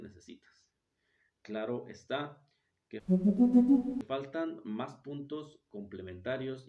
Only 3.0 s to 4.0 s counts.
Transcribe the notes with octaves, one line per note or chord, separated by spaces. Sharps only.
F#3
G#3
B3
B3
C#4